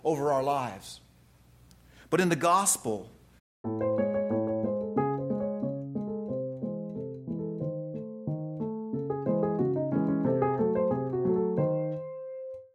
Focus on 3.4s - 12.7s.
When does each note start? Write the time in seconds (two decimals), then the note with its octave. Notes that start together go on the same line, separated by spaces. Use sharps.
3.64 A2 A4
3.81 C5
3.98 G#3 C#5
4.14 C#5
4.30 A2 C#5
4.47 C#5
4.63 G#3 C5
4.81 A4
4.96 C#3 G#4
5.18 C5
5.30 G#3
5.40 C#5
5.62 C#3 C#5
5.95 G#3
6.07 A4
6.28 C3 C5
6.62 E3 G#3 C5
6.95 C3 A4
7.27 E3 G#3
7.39 A4
7.60 D#3 C5
7.94 A3
8.27 D#3
8.60 A3
8.93 C#3 A4
9.10 G#4
9.26 E3 G#3 C5
9.43 G#4
9.59 C#3 F#4
9.76 D#4
9.92 E3 G#3 C#4
10.08 C#4
10.25 C3 A4
10.42 G#4
10.59 F#3 A3 A4
10.75 C5
10.91 C3 G#4
11.13 F#4
11.25 F#3 A3
11.36 A4
11.57 D#3 C5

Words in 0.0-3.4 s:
over our lives. But in the gospel,